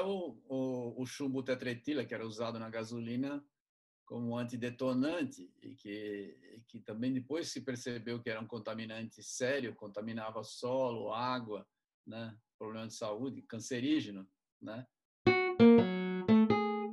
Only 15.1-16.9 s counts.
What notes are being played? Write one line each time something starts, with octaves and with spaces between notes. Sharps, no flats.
F#4
A#3
F#3
A3
G#4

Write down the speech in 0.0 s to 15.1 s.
o, o, o, chumbo tetretila, que era usado na gasolina como antidetonante e que, que também depois se percebeu que era um contaminante sério, contaminava solo, água, né? problema de saúde, cancerígeno, né?